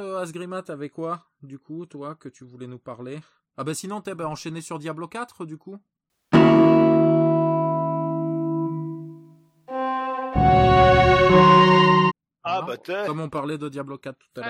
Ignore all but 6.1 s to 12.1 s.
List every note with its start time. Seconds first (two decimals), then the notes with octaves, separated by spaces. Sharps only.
6.33 D#3 A#3 C#4 E4 F#4 A#4
9.71 C4
10.35 D#1 C#2 F#4 C#5 F#5
11.29 D#3 F#3 A#5 C6